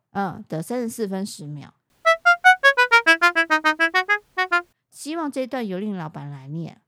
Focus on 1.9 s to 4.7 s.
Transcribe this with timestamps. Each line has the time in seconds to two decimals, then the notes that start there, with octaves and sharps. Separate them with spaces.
2.06 E5
2.26 F5
2.45 F#5
2.64 C#5
2.78 B4
2.92 A#4
3.07 E4
3.22 F4
3.36 E4
3.51 D#4
3.65 D#4
3.80 E4
3.94 F#4
4.09 G#4
4.38 F#4
4.52 F4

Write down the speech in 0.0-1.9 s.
嗯，的三十四分十秒。